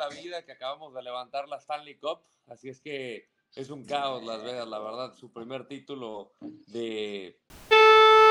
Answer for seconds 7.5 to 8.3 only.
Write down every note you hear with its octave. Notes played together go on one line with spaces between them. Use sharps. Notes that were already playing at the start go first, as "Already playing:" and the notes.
A4